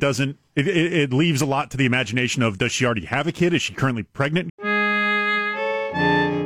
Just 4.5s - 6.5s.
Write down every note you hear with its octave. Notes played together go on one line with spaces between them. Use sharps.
G#3 G#4
A4 C#5
F2 D3 G#4 A5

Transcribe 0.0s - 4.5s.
doesn't. It, it, it leaves a lot to the imagination of does she already have a kid? Is she currently pregnant